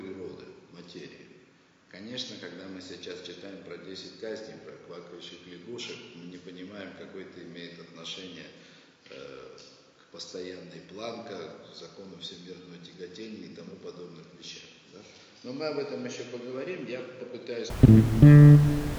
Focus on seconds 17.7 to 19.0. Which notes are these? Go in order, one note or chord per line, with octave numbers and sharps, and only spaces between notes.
C3
A2
D3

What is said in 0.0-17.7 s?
природы, материи. Конечно, когда мы сейчас читаем про 10 казней, про квакающих лягушек, мы не понимаем, какое это имеет отношение э, постоянной планка, закону всемирного тяготения и тому подобных вещах. Да? Но мы об этом еще поговорим. Я попытаюсь